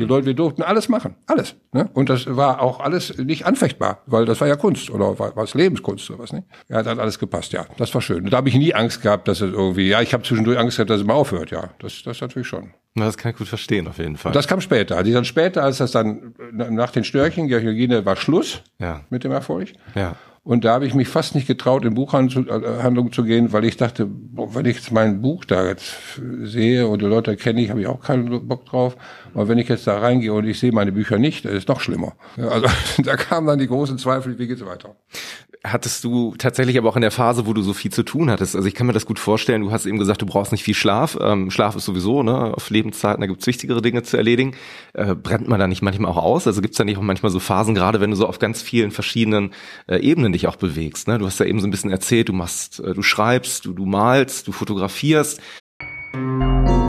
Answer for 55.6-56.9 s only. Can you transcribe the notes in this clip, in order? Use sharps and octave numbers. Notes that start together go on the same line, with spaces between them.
C#7
C3
F1 F5
F#2 B3 F4 A4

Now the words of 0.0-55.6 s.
Die Leute, wir durften alles machen, alles. Ne? Und das war auch alles nicht anfechtbar, weil das war ja Kunst oder war, war es Lebenskunst oder was nicht. Ja, da hat alles gepasst, ja. Das war schön. Und da habe ich nie Angst gehabt, dass es irgendwie, ja, ich habe zwischendurch Angst gehabt, dass es mal aufhört, ja. Das, das natürlich schon. Das kann ich gut verstehen, auf jeden Fall. Das kam später. Also dann später, als das dann nach den Störchen, Georgine war Schluss ja. mit dem Erfolg. Ja. Und da habe ich mich fast nicht getraut, in Buchhandlung äh, zu gehen, weil ich dachte, wenn ich jetzt mein Buch da jetzt sehe und die Leute kenne ich, habe ich auch keinen Bock drauf. Aber wenn ich jetzt da reingehe und ich sehe meine Bücher nicht, ist noch schlimmer. Also da kamen dann die großen Zweifel, wie geht's weiter? Hattest du tatsächlich aber auch in der Phase, wo du so viel zu tun hattest. Also ich kann mir das gut vorstellen. Du hast eben gesagt, du brauchst nicht viel Schlaf. Ähm, Schlaf ist sowieso, ne, auf Lebenszeiten, da gibt's wichtigere Dinge zu erledigen. Äh, brennt man da nicht manchmal auch aus? Also gibt's da nicht auch manchmal so Phasen, gerade wenn du so auf ganz vielen verschiedenen äh, Ebenen dich auch bewegst. Ne? Du hast ja eben so ein bisschen erzählt, du machst, äh, du schreibst, du, du malst, du fotografierst,